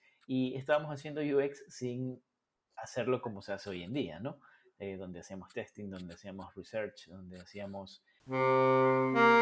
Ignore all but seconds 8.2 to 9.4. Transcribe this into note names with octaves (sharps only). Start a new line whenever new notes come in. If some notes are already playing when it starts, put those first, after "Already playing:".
C3
A#3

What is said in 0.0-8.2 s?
y estábamos haciendo UX sin hacerlo como se hace hoy en día, ¿no? Eh, donde hacíamos testing, donde hacíamos research, donde hacíamos